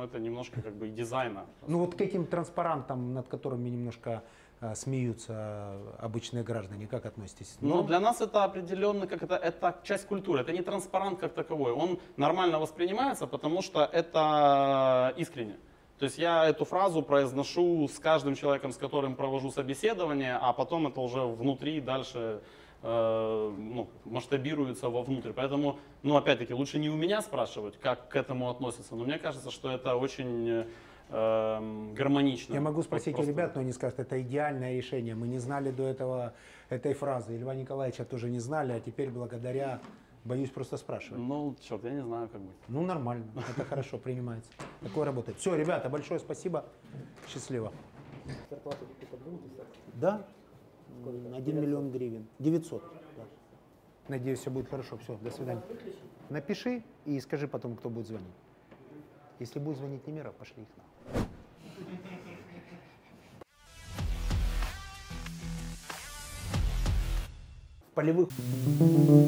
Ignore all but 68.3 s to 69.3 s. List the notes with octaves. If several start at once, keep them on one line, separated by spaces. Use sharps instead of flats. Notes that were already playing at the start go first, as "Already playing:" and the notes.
Already playing: C3
B2
C3
D3
E3
D3
D3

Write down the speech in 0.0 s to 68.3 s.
это немножко как бы и дизайна. Ну вот к этим транспарантам, над которыми немножко э, смеются обычные граждане, как относитесь? Но для нас это определенно как это, это часть культуры, это не транспарант как таковой. Он нормально воспринимается, потому что это искренне. То есть я эту фразу произношу с каждым человеком, с которым провожу собеседование, а потом это уже внутри дальше э, ну, масштабируется вовнутрь. Поэтому, ну, опять-таки, лучше не у меня спрашивать, как к этому относятся, но мне кажется, что это очень э, гармонично. Я могу спросить Просто- у ребят, но они скажут, это идеальное решение. Мы не знали до этого этой фразы. И Льва Николаевича тоже не знали, а теперь благодаря, боюсь просто спрашивать. Ну, черт, я не знаю, как быть. Ну, нормально, это хорошо принимается. Такое работает. Все, ребята, большое спасибо. Счастливо. Зарплату какую-то будете? Да? 1 миллион гривен. 900. Надеюсь, все будет хорошо. Все, до свидания. Напиши и скажи потом, кто будет звонить. Если будет звонить Немиров, пошли их на. Полевых